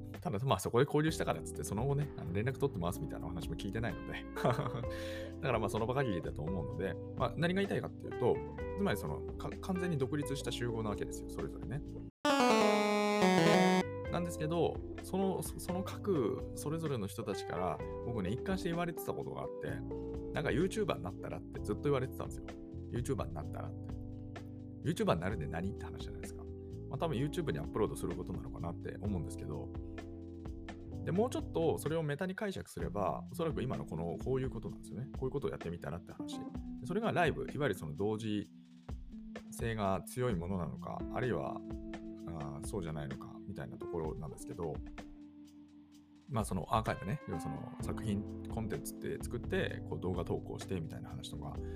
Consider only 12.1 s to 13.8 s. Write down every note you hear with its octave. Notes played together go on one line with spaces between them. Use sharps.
D4
C#4
B3
A3
G#3
F#3
E3
G#3
F#3